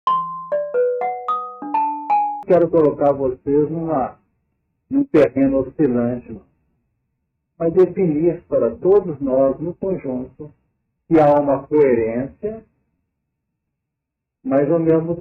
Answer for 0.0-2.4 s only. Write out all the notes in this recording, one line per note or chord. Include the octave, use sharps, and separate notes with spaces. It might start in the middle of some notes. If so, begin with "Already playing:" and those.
C6
D5
B4
F#5
D#6
D4
A5
G#5